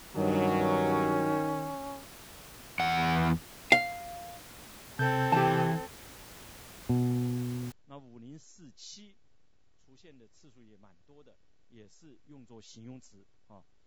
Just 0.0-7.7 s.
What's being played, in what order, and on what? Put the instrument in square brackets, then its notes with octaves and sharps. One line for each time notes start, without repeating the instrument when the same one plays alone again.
[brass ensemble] G2 F#3 [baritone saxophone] D#3 [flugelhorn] C#4
[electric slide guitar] E2 F#5
[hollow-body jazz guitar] F5
[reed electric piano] C3 G6 [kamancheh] C4 A4
[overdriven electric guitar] E3 [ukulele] G4 A5
[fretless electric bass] B2